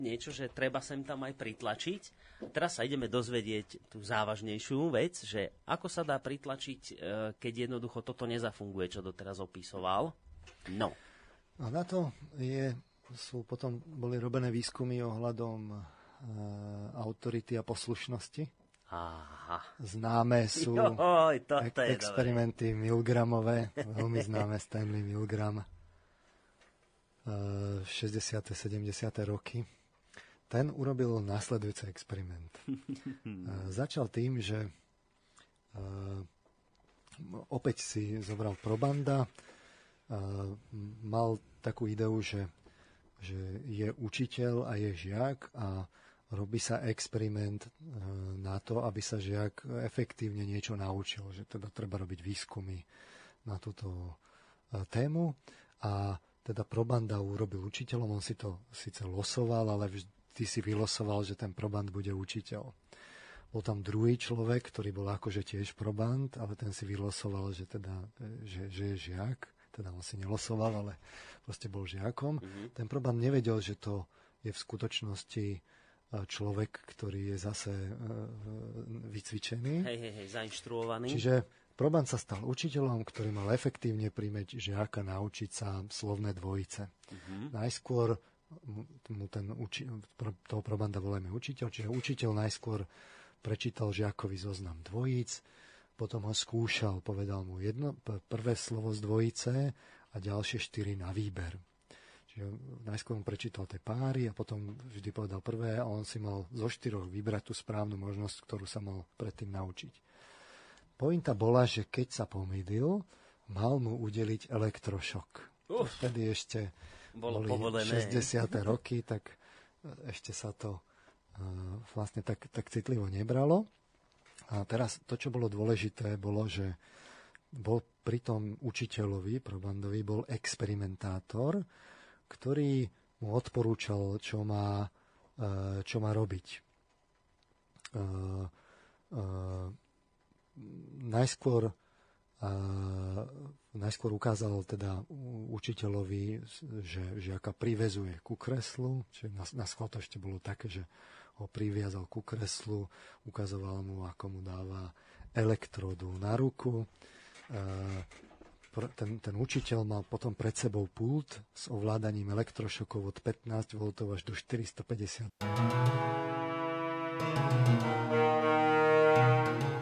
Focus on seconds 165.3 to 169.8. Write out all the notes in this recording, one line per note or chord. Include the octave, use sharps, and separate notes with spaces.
G#2 E3
A#2
B2
C#3
D#3
C#3
B2
A#2
A#2 D#3
D#3
D#3
B2
A#2
C#3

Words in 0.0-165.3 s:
niečo, že treba sem tam aj pritlačiť. Teraz sa ideme dozvedieť tú závažnejšiu vec, že ako sa dá pritlačiť, e, keď jednoducho toto nezafunguje, čo doteraz opisoval. No. A na to je, sú potom boli robené výskumy ohľadom e, autority a poslušnosti. Aha. Známe sú Joj, ek- experimenty Milgramové, veľmi známe Stanley Milgram, e, 60. 70. roky. Ten urobil následujúci experiment. E, Začal tým, že e, opäť si zobral probanda, e, mal takú ideu, že, že je učiteľ a je žiak a robí sa experiment e, na to, aby sa žiak efektívne niečo naučil, že teda treba robiť výskumy na túto e, tému a teda probanda urobil učiteľom, on si to síce losoval, ale vždy si vylosoval, že ten proband bude učiteľ. Bol tam druhý človek, ktorý bol akože tiež proband, ale ten si vylosoval, že teda, e, že, že je žiak, teda on si nelosoval, ale proste bol žiakom. Mm-hmm. Ten proband nevedel, že to je v skutočnosti e, človek, ktorý je zase e, vycvičený. Hej, hej, hej, zainštruovaný. Čiže Proban sa stal učiteľom, ktorý mal efektívne príjmeť žiaka naučiť sa slovné dvojice. Mm-hmm. Najskôr mu ten uči, toho probanda voláme učiteľ, čiže učiteľ najskôr prečítal žiakovi zoznam dvojíc, potom ho skúšal, povedal mu jedno, prvé slovo z dvojice a ďalšie štyri na výber. Čiže najskôr mu prečítal tie páry a potom vždy povedal prvé a on si mal zo štyroch vybrať tú správnu možnosť, ktorú sa mal predtým naučiť. Pointa bola, že keď sa pomýlil, mal mu udeliť elektrošok. Uf. Vtedy ešte Bolo boli povolené. 60. roky, tak e, ešte sa to uh, vlastne tak, tak citlivo nebralo. A teraz to, čo bolo dôležité, bolo, že bol pri tom učiteľovi, probandovi, bol experimentátor, ktorý mu odporúčal, čo má, e, čo má robiť. E, e, najskôr, najskôr ukázal teda učiteľovi, že žiaka privezuje ku kreslu, čiže na, na to ešte bolo také, že ho priviazal ku kreslu, ukazoval mu, ako mu dáva elektrodu na ruku. Ten, ten učiteľ mal potom pred sebou pult s ovládaním elektrošokov od 15 V až do 450